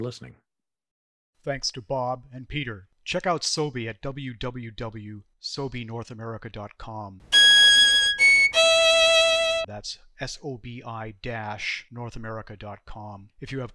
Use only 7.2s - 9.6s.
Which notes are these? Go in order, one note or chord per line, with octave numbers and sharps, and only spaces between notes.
G#6
C#7
E5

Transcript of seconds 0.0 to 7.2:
listening. Thanks to Bob and Peter. Check out Sobi at www.sobinorthamerica.com.